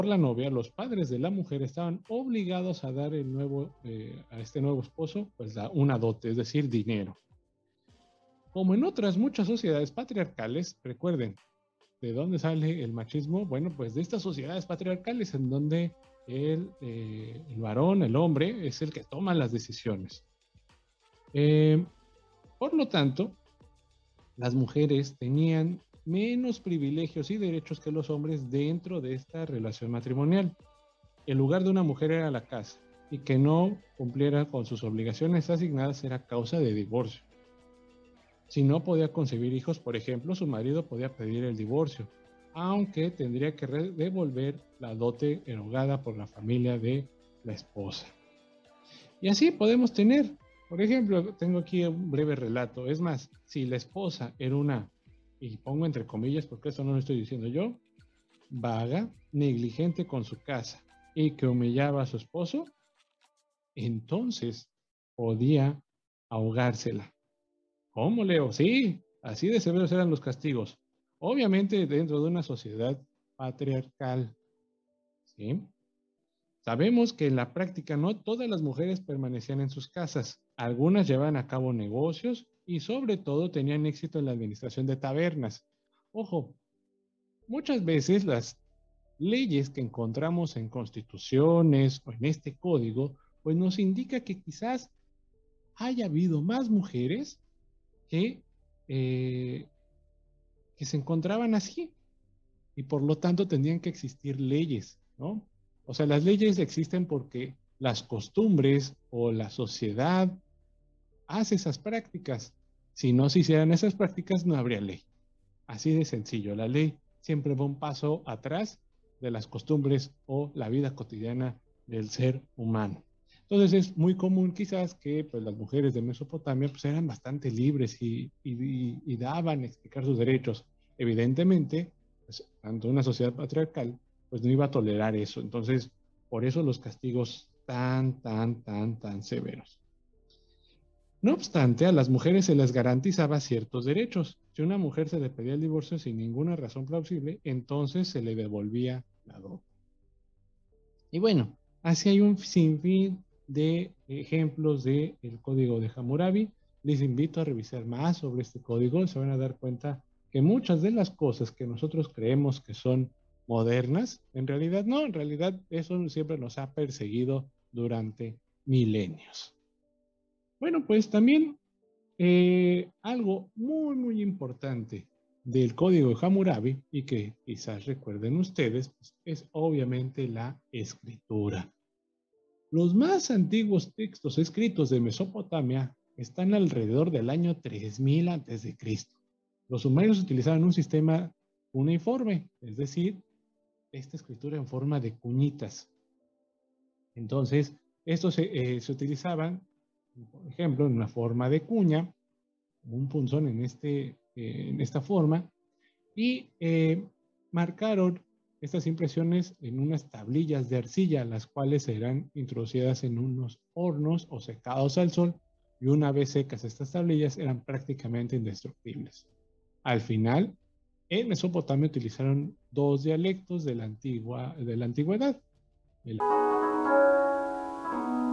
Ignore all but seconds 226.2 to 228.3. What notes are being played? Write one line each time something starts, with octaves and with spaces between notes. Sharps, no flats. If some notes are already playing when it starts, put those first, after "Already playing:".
Already playing: G#4 B4
D#4 F#4
F#4
E4
D#4
C#4 E4
E4
B3 D#4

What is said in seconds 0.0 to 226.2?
la novia, los padres de la mujer estaban obligados a dar el nuevo, eh, a este nuevo esposo pues una dote, es decir, dinero. Como en otras muchas sociedades patriarcales, recuerden, ¿de dónde sale el machismo? Bueno, pues de estas sociedades patriarcales en donde el, eh, varón, el hombre, es el que toma las decisiones. Eh, por lo tanto, las mujeres tenían menos privilegios y derechos que los hombres dentro de esta relación matrimonial. El lugar de una mujer era la casa y que no cumpliera con sus obligaciones asignadas era causa de divorcio. Si no podía concebir hijos, por ejemplo, su marido podía pedir el divorcio, aunque tendría que devolver la dote erogada por la familia de la esposa. Y así podemos tener, por ejemplo, tengo aquí un breve relato. Es más, si la esposa era una y pongo entre comillas porque eso no lo estoy diciendo yo, vaga, negligente con su casa y que humillaba a su esposo, entonces podía ahogársela. ¿Cómo, Leo? Sí, así de severos eran los castigos. Obviamente dentro de una sociedad patriarcal. ¿Sí? Sabemos que en la práctica no todas las mujeres permanecían en sus casas. Algunas llevaban a cabo negocios y sobre todo tenían éxito en la administración de tabernas. Ojo, muchas veces las leyes que encontramos en constituciones o en este código, pues nos indica que quizás haya habido más mujeres que, eh, que se encontraban así y por lo tanto tendrían que existir leyes, ¿no? O sea, las leyes existen porque las costumbres o la sociedad hace esas prácticas. Si no se hicieran esas prácticas, no habría ley. Así de sencillo. La ley siempre va un paso atrás de las costumbres o la vida cotidiana del ser humano. Entonces es muy común quizás que pues, las mujeres de Mesopotamia pues, eran bastante libres y, daban a explicar sus derechos. Evidentemente, pues, tanto una sociedad patriarcal pues no iba a tolerar eso. Entonces, por eso los castigos tan, tan, tan, tan severos. No obstante, a las mujeres se les garantizaba ciertos derechos. Si una mujer se le pedía el divorcio sin ninguna razón plausible, entonces se le devolvía la dote. Y bueno, así hay un sinfín de ejemplos del código de Hammurabi. Les invito a revisar más sobre este código. Se van a dar cuenta que muchas de las cosas que nosotros creemos que son modernas, en realidad no, en realidad eso siempre nos ha perseguido durante milenios. Bueno, pues también eh, algo muy, muy importante del código de Hammurabi y que quizás recuerden ustedes, pues, es obviamente la escritura. Los más antiguos textos escritos de Mesopotamia están alrededor del año 3000 a.C. Los sumerios utilizaban un sistema uniforme, es decir, esta escritura en forma de cuñitas. Entonces, estos eh, se utilizaban por ejemplo, en una forma de cuña, un punzón en, este, eh, en esta forma, y eh, marcaron estas impresiones en unas tablillas de arcilla, las cuales serán introducidas en unos hornos o secados al sol, y una vez secas estas tablillas eran prácticamente indestructibles. Al final, en Mesopotamia utilizaron dos dialectos de la, antigua, de la antigüedad, el